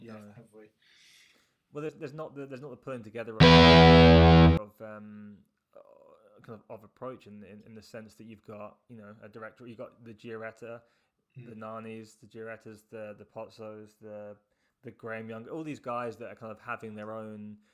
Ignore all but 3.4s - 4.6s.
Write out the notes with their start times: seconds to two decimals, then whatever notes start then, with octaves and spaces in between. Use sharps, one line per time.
3.41 E2 B4